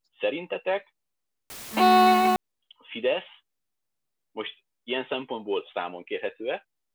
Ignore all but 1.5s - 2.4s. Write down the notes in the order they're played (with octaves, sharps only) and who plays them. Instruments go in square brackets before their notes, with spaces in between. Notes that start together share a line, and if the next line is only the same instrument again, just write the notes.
[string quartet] A3 F#4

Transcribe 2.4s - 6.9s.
Fidesz most ilyen szempontból számon kérhető-e